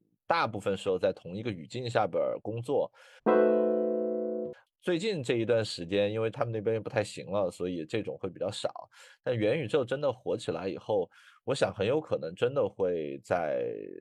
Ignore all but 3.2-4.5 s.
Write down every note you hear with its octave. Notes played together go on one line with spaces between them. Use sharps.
A3 D#4 F#4 B4 C5 E5